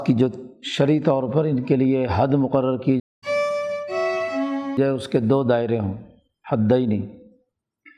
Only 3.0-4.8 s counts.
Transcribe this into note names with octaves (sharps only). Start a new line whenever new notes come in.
D5
F#4 E5
C#4